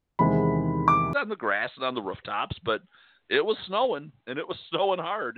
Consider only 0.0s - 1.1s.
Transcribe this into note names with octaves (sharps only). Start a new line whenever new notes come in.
E2 C3 D#3 G#3 B5
D6